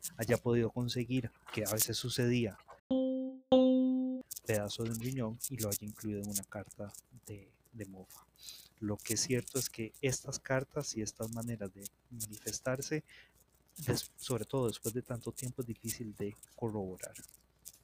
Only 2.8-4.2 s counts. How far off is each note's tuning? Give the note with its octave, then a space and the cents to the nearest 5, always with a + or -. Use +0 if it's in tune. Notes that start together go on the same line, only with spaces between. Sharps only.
C4 -5
C4 -25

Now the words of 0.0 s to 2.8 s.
haya podido conseguir, que a veces sucedía,